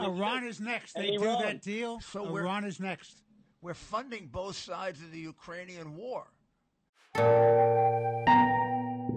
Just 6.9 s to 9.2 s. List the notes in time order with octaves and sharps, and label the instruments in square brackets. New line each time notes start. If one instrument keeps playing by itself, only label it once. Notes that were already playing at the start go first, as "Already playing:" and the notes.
[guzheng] A#2 A4 [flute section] G5
[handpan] B3 [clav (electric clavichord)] A#5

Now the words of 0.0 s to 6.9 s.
Iran is next. They do Iran. that deal. So Iran is next. We're funding both sides of the Ukrainian war.